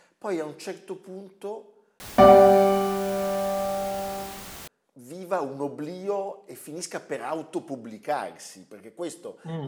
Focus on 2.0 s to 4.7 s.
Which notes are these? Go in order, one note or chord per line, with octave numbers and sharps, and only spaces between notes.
G3 D5 F#5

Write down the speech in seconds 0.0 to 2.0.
poi a un certo punto